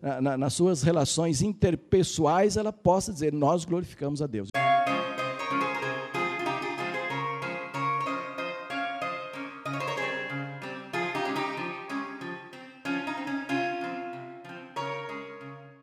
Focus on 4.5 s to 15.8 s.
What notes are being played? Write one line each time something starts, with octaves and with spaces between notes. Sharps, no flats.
C3 C#5 F5
F3 G#3 C#4 C5 D#5
C3 C5 D#5
A#4 C#5
F3 G#3 C#4
G#4 C5
A#4
C3 G#4 C5
F3 G#3 C4 F4 G#4
F4
C3 D#4 G4
F4 G#4
F3 G#3 C4 F4 G#4
G#4 C5
C#3 A#4 C#5
F3 G#3 C#4 G#4 C5
C#3 A#4 C#5
C#5
F3 G#3 C#4 C5 D#5
F3 C5 D#5
A#3 C#4 C#5 F5
F3 C5 D#5
A#3 C#4
C#3 D#5
C#5
C5
A#4 C#5
G3 C4 G#4 C5
C#3
G3 C4
F3 F4 G#4
D#4 G4
G#3 C#4
D#4 G4
F3
G#3 C#4
F3
C4
F3 C#4 F4
D#4
C4
C#4
C3 C#4 F4
F3 C4
C3
F3 C4
C#3 A#4 C#5
G#3 C#4
C#3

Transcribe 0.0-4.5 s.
na, nas suas relações interpessoais, ela possa dizer: Nós glorificamos a Deus.